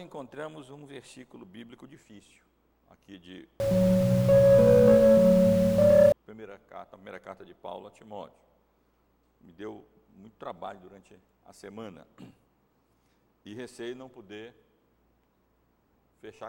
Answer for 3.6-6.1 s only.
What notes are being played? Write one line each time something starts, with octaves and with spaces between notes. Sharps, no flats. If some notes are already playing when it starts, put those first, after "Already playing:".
Already playing: A2 C#5
F#3
B2
C#2 C#5
A3 B4
A3 C#5
F#3
G#2
G#2 D5
C#5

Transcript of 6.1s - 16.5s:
primeira carta, primeira carta de Paulo a Timóteo. Me deu muito trabalho durante a semana e receio não poder fechar